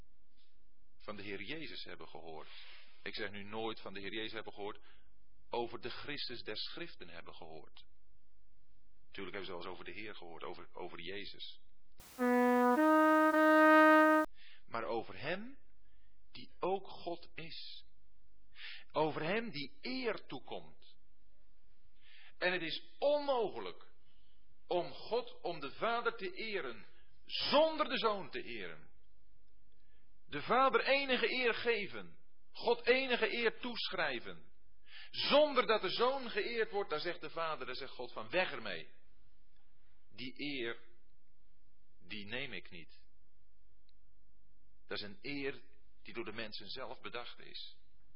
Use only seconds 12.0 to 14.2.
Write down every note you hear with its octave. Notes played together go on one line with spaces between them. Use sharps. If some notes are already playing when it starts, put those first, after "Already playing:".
B3
D#4
D#4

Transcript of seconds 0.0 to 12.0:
van de Heer Jezus hebben gehoord. Ik zeg nu nooit van de Heer Jezus hebben gehoord, over de Christus der Schriften hebben gehoord. Natuurlijk hebben ze wel eens over de Heer gehoord, over, over Jezus.